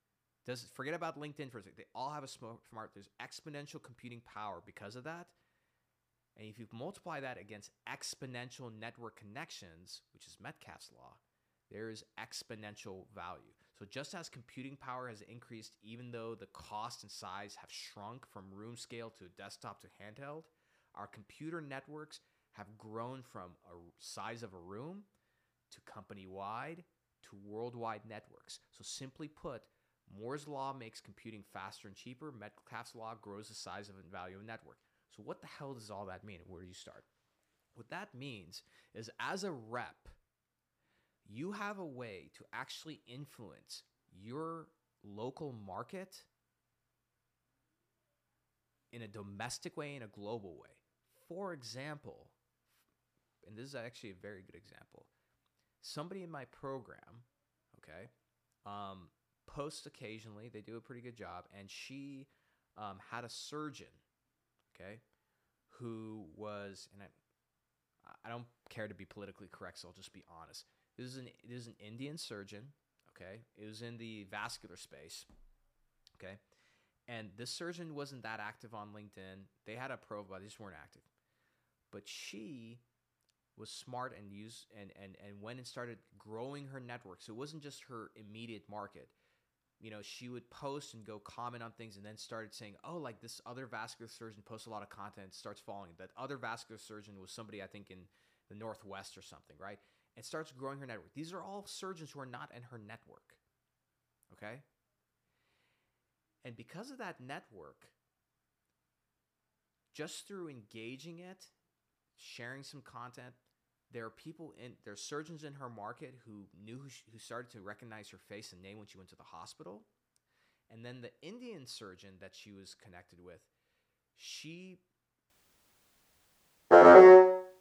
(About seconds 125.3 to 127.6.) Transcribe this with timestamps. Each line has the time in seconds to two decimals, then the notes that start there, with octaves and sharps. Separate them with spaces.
126.71 F2
126.83 F2
126.94 F#3